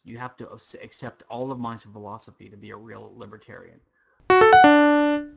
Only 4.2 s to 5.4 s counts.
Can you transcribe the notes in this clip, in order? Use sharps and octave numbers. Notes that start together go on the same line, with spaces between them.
F#4
A4
F#5
D4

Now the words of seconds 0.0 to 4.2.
You have to accept all of my philosophy to be a real libertarian.